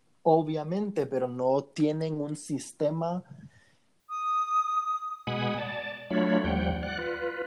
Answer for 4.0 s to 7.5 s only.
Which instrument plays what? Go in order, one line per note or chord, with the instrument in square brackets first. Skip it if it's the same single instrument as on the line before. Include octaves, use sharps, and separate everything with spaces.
[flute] D#6
[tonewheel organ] B2 G#3 F#5 G#5 B5 D#6
D5 A5
F#3 A3 D4 F4 C#5 B5
D#2 F3 G3 F#5 G5
D5 F#5 F#6
F4 B4